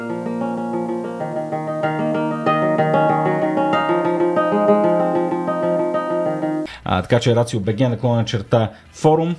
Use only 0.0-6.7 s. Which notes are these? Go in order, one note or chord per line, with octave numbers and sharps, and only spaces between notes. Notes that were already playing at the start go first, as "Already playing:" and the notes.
Already playing: A#2 A#3 F5
F3
A#3
C#4
C#4
F3
F3
A#3
D#3
D#3
D#3
D#4
D#3 F5
A#3
A#3
D#4
D#3 D#5
F#3
D#3
C#4
D#3
F#3
D#3
C#4
D#4 F5
F3
F3
F3
D#4
G#3
G#3
F3
C4
F3
F3
D#4
F3
F3
D#4
F3
D#3
D#3